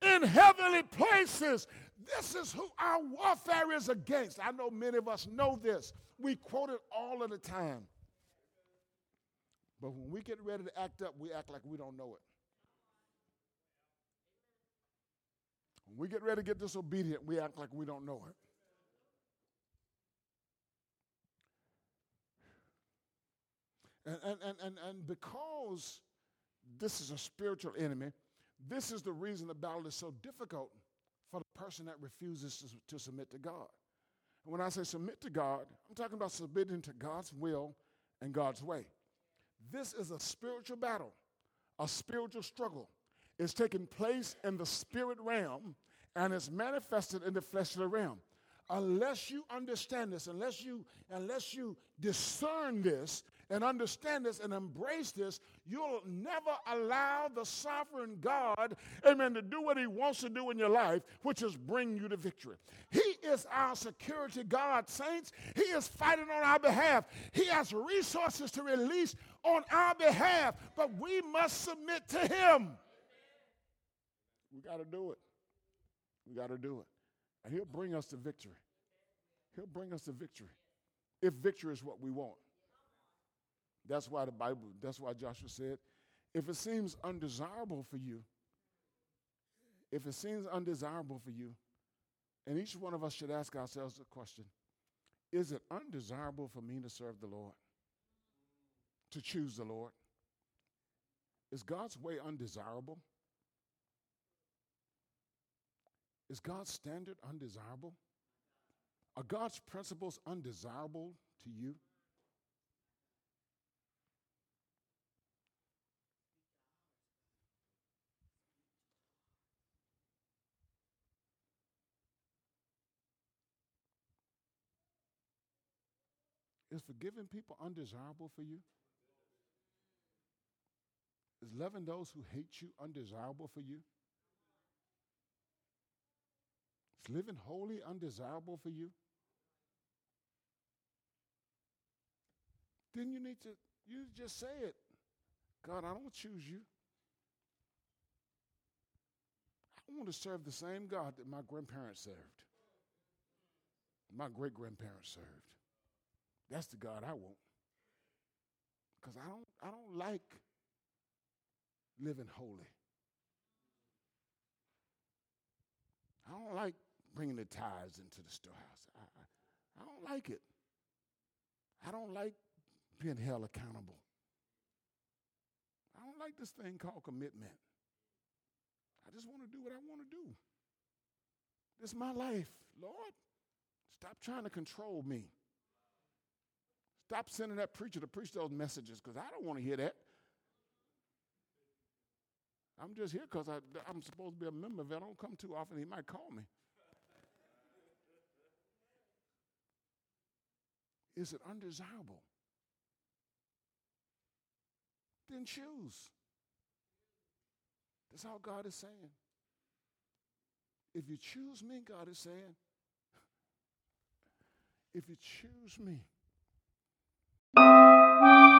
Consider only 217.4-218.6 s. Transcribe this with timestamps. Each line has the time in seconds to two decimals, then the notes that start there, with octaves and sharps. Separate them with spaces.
217.57 C4 E5 D#6
218.21 C#4 G5 D6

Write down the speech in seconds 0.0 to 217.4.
in heavenly places. This is who our warfare is against. I know many of us know this. We quote it all of the time. But when we get ready to act up, we act like we don't know it. When we get ready to get disobedient, we act like we don't know it. And, and, and, and because this is a spiritual enemy, this is the reason the battle is so difficult for the person that refuses to, to submit to God. And when I say submit to God, I'm talking about submitting to God's will and God's way. This is a spiritual battle, a spiritual struggle. It's taking place in the spirit realm and it's manifested in the fleshly realm unless you understand this, unless you, unless you discern this and understand this and embrace this, you'll never allow the sovereign God, amen, to do what he wants to do in your life, which is bring you to victory. He is our security God, saints. He is fighting on our behalf. He has resources to release on our behalf, but we must submit to him. We got to do it. We got to do it. And he'll bring us to victory. He'll bring us to victory. If victory is what we want. That's why the Bible, that's why Joshua said, if it seems undesirable for you, if it seems undesirable for you, and each one of us should ask ourselves the question is it undesirable for me to serve the Lord? to choose the Lord? Is God's way undesirable? Is God's standard undesirable? Are God's principles undesirable to you? Is forgiving people undesirable for you? Is loving those who hate you undesirable for you? Is living holy undesirable for you? Then you need to you just say it. God, I don't choose you. I want to serve the same God that my grandparents served. My great grandparents served. That's the God I want. Because I don't, I don't like living holy. I don't like bringing the tithes into the storehouse. I, I, don't like it. I don't like being held accountable. I don't like this thing called commitment. I just want to do what I want to do. This is my life. Lord, stop trying to control me. Stop sending that preacher to preach those messages because I don't want to hear that. I'm just here because I'm supposed to be a member. If I don't come too often, he might call me. Is it undesirable? Then choose. That's all God is saying. If you choose me, God is saying, if you choose me,